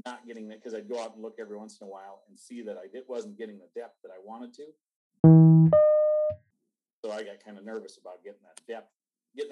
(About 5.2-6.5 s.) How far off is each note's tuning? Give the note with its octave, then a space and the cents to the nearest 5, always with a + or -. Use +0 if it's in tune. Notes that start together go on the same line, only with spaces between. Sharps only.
E3 -40
D#5 -40